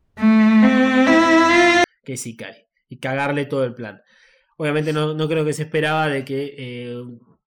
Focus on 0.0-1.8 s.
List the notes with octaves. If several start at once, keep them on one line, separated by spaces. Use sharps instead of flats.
A3
C4
E4
F4